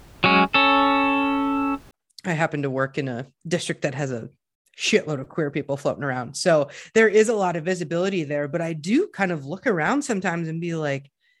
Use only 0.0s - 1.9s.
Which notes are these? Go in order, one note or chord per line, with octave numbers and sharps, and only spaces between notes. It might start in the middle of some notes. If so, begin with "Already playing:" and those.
F#3 G#3 C#4
C#4 A4